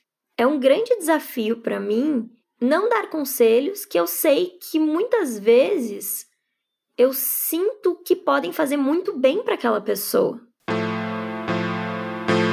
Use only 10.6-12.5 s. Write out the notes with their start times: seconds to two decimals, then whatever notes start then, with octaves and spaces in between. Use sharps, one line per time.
10.68 A2 F3 A3
11.48 A2 F3 A3
12.28 A2 F3 A3